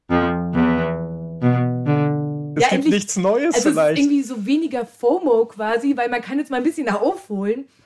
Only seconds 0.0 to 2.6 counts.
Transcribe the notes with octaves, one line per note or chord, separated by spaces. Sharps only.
F2 F3
E2 E3
B2
D3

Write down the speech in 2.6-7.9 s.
Es ja, gibt endlich, nichts Neues also vielleicht. Es ist irgendwie so weniger FOMO quasi, weil man kann jetzt mal ein bisschen aufholen.